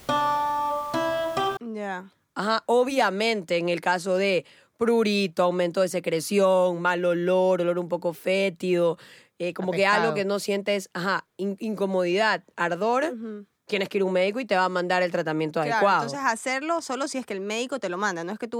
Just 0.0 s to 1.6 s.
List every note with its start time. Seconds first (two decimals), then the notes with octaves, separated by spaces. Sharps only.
0.09 D4
0.94 E4
1.37 G4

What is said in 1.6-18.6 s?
Ya. Ajá, obviamente en el caso de prurito, aumento de secreción, mal olor, olor un poco fétido, eh, como que algo que no sientes, ajá, in- incomodidad, ardor, tienes que ir a un médico y te va a mandar el tratamiento Claro, adecuado. entonces hacerlo solo si es que el médico te lo manda, no es que tú